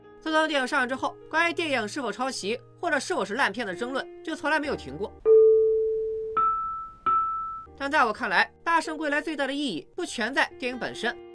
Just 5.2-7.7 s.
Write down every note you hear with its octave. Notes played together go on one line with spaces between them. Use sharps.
A4
E6
E6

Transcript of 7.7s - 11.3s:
但在我看来，《大圣归来》最大的意义不全在电影本身。